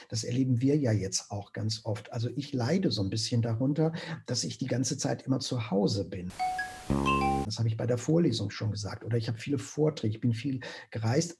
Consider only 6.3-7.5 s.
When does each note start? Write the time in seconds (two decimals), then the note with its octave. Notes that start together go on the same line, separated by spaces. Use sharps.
6.40 F#5
6.59 G#6
6.90 C#2
7.06 C6 E7 F7
7.21 G5